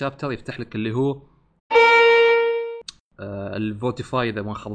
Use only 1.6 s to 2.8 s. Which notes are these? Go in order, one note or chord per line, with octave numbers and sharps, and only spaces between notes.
A#4